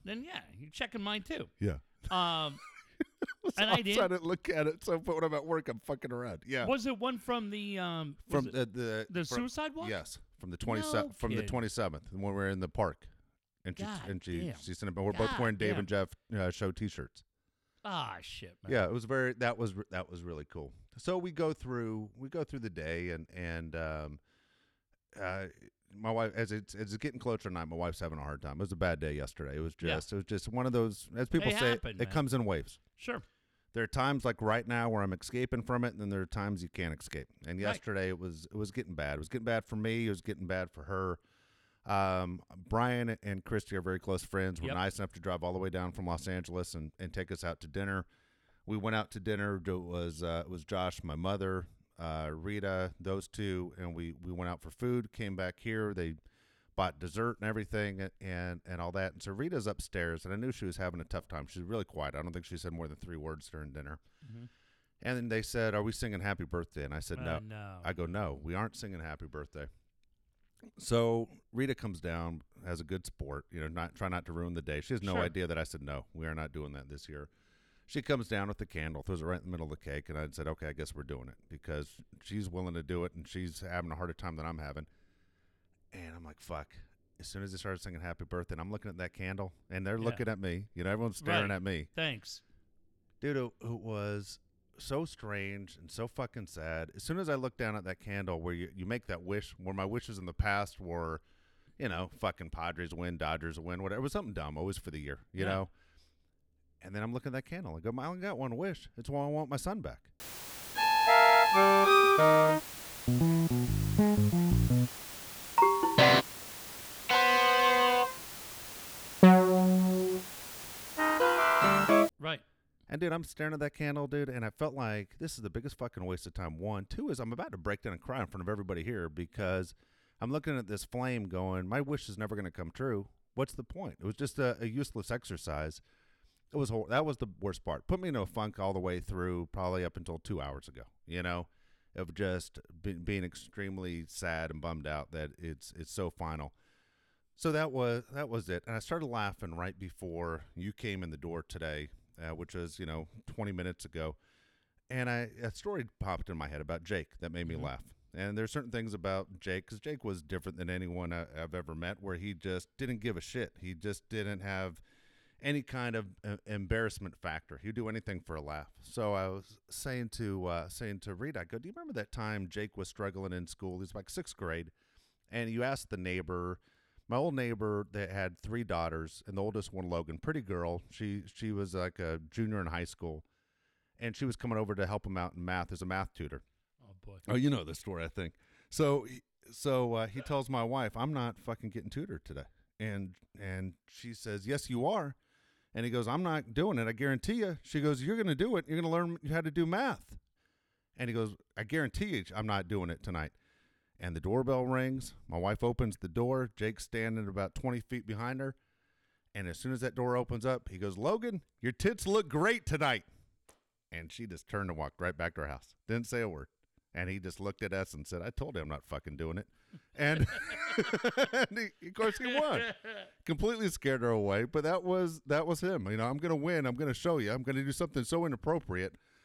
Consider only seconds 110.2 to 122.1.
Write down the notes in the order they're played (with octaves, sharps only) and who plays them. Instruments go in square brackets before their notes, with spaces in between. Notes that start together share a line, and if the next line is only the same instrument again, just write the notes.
[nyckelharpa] G#5 A5
[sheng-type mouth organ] A#4 E5 F5
[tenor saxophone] G3 [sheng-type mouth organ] D6
[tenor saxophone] G4 [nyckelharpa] D#6
[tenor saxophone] D#3 [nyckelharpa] D#4
[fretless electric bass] B2
E3
B2
G#1
G#3
G#2
F3
A#1
B2
[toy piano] G4 A#5
E4
[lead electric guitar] C3 B3 [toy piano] D5 F5 F#5
[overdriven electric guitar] B3 [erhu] C5
[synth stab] F#3
[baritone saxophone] C#2 [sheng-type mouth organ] D#4 D#5
[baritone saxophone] D#2 [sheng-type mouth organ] F4 [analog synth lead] B4
[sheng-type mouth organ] E5 C6 D6
[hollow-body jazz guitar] D2 G3 [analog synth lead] E6
[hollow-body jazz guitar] G#3 [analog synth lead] E4 [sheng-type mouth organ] C#5 C#6 D6